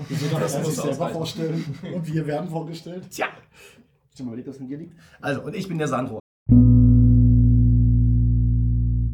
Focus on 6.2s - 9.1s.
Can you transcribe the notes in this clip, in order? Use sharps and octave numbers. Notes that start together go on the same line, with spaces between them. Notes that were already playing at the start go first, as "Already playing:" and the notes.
A#1 B3